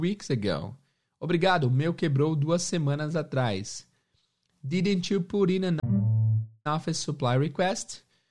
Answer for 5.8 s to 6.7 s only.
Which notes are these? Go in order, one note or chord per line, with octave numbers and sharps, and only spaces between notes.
A#2
G3
A2